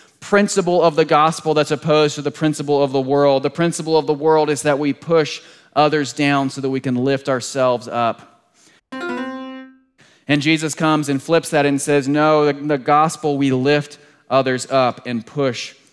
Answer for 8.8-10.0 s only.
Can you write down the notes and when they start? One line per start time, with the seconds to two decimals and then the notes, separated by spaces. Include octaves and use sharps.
8.92 C4
9.01 F4
9.09 B3
9.17 C4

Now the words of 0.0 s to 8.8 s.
principle of the gospel that's opposed to the principle of the world. The principle of the world is that we push others down so that we can lift ourselves up.